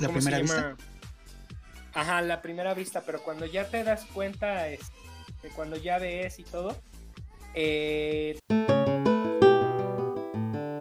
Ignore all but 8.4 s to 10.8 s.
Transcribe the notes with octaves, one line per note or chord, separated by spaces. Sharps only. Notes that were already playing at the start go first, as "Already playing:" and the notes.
A3
C#3 C#5
C#3
A3 B4
E4
B2 G4
B2
G3
B3
E4
A2
D3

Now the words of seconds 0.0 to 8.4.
¿La ¿cómo se? Ajá, la primera vista, pero cuando ya te das cuenta, es, que cuando ya ves y todo, eh,